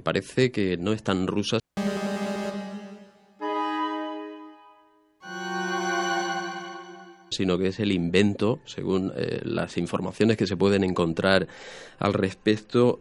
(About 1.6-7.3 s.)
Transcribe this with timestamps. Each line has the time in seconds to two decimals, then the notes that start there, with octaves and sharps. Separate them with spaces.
1.77 G3 G#3
3.41 D#4 G#4 B5
5.26 F#3 F4 G5 C#6 F#6